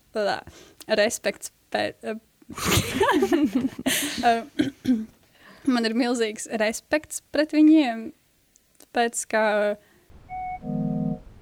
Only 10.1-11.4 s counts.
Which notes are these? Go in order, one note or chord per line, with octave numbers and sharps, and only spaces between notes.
F#5
D#3 F3 G#3 B3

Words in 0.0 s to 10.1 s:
lā, respekts pret, man ir milzīgs respekts pret viņiem, tāpēc, ka